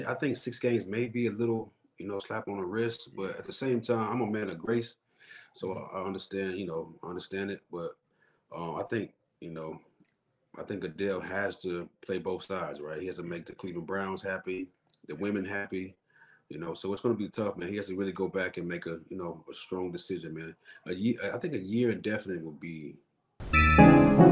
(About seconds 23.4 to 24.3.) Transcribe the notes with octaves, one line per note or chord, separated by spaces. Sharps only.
D#2 E6 A6 B6 D7 D#7
C#3 E3 G#3 C4 D4 G#4
C#3 E3 F3 F#4